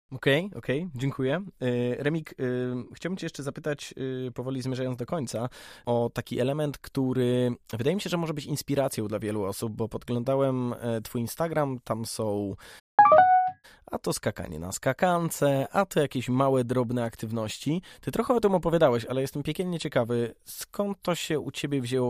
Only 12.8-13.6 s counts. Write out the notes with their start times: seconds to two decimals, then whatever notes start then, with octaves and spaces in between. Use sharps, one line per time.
12.99 G#5
13.05 D6
13.12 D#5
13.18 F#5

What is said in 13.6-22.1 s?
a to skakanie na skakance, a to jakieś małe, drobne aktywności. Ty trochę o tym opowiadałeś, ale jestem piekielnie ciekawy, skąd to się u ciebie wzięło